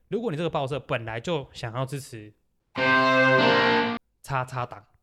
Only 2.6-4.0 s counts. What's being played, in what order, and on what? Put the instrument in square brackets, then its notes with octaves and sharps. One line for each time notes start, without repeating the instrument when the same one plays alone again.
[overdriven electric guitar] C3 [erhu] C5
[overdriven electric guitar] A#3 D4